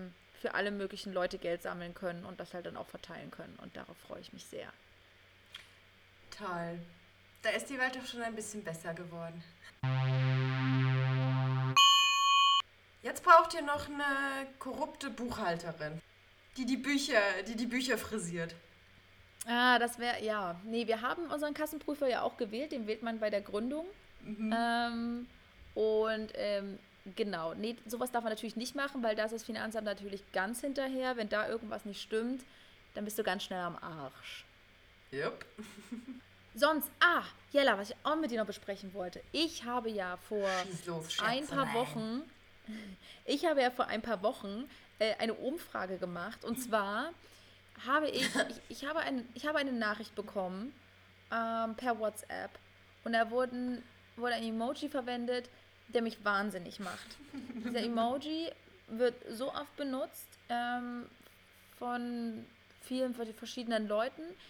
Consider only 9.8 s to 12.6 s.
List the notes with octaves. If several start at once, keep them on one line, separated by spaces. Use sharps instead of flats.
C3
C#6 F#7 G7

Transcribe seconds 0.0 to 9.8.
für alle möglichen Leute Geld sammeln können und das halt dann auch verteilen können und darauf freue ich mich sehr. Toll. Da ist die Welt doch schon ein bisschen besser geworden.